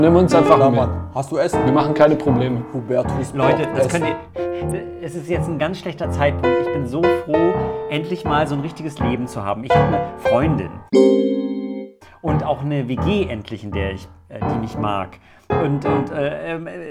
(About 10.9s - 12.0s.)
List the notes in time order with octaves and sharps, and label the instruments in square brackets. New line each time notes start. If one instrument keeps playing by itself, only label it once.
[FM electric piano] G#3 C4 C#4 G4 A#4 C5